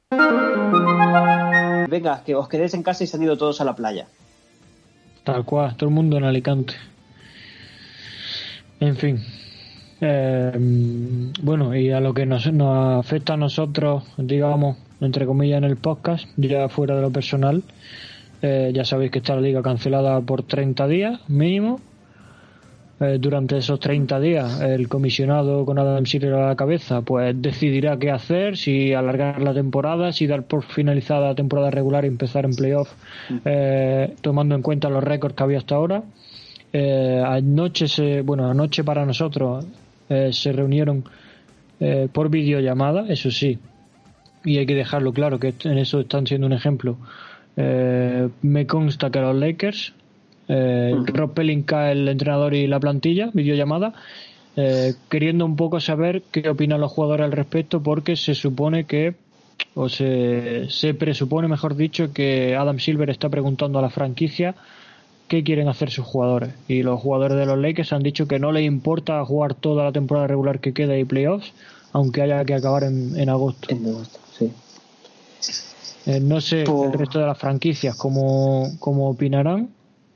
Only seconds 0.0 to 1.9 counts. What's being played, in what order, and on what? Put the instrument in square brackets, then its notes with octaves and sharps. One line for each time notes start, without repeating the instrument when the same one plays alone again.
[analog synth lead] C4
[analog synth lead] D#4 [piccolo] F6
[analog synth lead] A#3
C4
G#3
[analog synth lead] F3 [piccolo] D#6
[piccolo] C6
G#5
F5
G#5
A#6